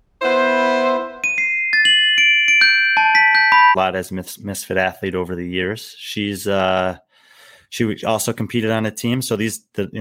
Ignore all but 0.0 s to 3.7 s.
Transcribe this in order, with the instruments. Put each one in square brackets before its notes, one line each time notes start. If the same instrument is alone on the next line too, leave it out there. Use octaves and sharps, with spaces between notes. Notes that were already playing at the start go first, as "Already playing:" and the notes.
[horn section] B3 E4 C5
[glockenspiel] D#7
C7
A6
F#7
D7
D7
G6
A5
B6
G6
B5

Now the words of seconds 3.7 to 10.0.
a lot as mis- Misfit athlete over the years. She's, uh, she also competed on a team. So these, the, you